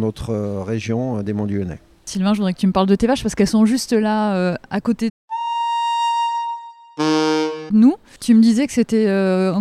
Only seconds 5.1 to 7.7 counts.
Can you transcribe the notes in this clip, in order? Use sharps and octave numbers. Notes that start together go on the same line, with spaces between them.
A#5
D#3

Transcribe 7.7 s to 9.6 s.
de nous. Tu me disais que c'était en